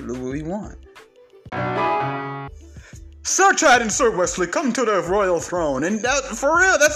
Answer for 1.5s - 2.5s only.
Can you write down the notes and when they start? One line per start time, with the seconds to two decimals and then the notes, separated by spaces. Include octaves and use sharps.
1.52 B1 D4
1.75 E4 G#4 G#5 B5 D6
2.00 C#3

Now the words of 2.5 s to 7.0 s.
Sir Chad and Sir Wesley come to the royal throne, and that, for real, that's